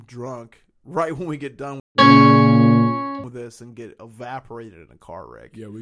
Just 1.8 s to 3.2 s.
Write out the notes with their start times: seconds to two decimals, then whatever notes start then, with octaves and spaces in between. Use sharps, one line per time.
1.98 A#2 C#3 C#4 C#5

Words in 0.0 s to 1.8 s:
drunk right when we get done